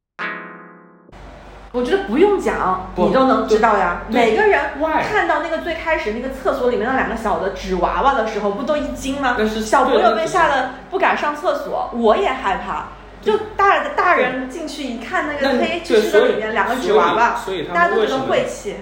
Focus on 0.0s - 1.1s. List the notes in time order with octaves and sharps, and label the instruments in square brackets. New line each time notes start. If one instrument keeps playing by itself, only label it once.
[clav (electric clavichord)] F3 F#3 G#3 B3 D#4 E4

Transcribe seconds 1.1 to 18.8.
我觉得不用讲，你都能知道呀。每个人？看到那个最开始那个厕所里面那两个小的纸娃娃的时候，不都一惊吗？但是小朋友被吓得不敢上厕所，我也害怕。就大大人进去一看那那个黑对，漆漆的里面两个纸娃娃，所以他大家都觉得晦气。